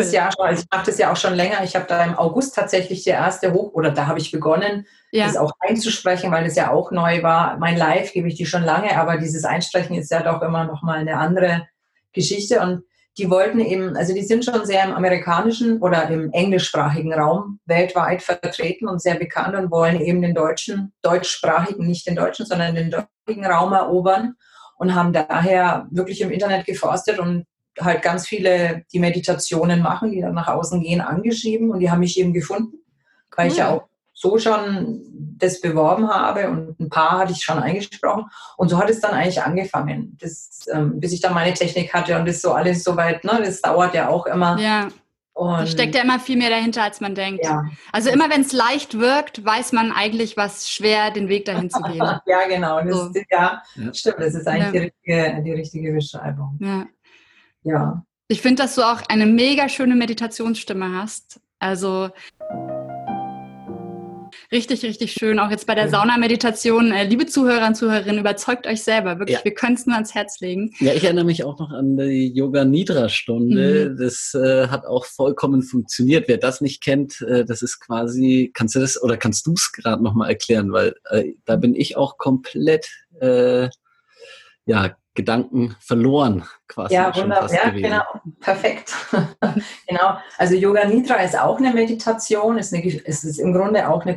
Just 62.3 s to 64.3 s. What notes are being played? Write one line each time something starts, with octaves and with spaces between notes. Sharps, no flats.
D#5
C2 C3 G3 F5
D#5
F5
C2 C3 G3 G5
A#1 A#2 G3 A#3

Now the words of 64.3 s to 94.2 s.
richtig, richtig schön. Auch jetzt bei der Sauna-Meditation. Äh, liebe Zuhörer und Zuhörerinnen, überzeugt euch selber. Wirklich, ja. wir können es nur ans Herz legen. Ja, ich erinnere mich auch noch an die Yoga-Nidra-Stunde. Mhm. Das äh, hat auch vollkommen funktioniert. Wer das nicht kennt, äh, das ist quasi, kannst du das oder kannst du es gerade nochmal erklären? Weil äh, da bin ich auch komplett äh, ja, Gedanken verloren quasi. Ja, wunderbar. Ja, genau. Perfekt. genau. Also Yoga Nidra ist auch eine Meditation, ist, eine, ist, ist im Grunde auch eine